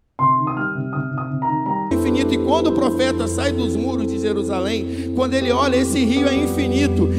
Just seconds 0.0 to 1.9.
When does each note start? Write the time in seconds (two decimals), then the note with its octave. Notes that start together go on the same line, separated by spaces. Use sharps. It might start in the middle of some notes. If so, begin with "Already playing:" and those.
0.19 C3 C6
0.38 D#3
0.47 D#6
0.56 G3 F6
0.75 C3
0.93 C3 D#6
1.11 C3
1.18 D#6
1.30 C3
1.42 A#5
1.48 D#3
1.66 G3 A#5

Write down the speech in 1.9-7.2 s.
infinito. E quando o profeta sai dos muros de Jerusalém, quando ele olha, esse rio é infinito,